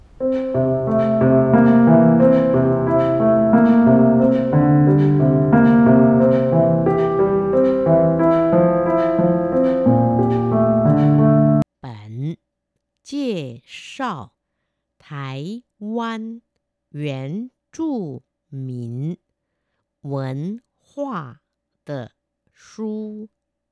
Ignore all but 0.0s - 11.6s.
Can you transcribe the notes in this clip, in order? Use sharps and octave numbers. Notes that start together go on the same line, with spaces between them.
C4
C3
A3
C3
A#3
E3
C4
C3
E4
A3
A#3
C3
C4
D3
G3
C3
A#3
C3
C4
E3
G4
G3
C4
E3
E4
F3
E4
F3
C4
A#2
G4
A3
D3
A3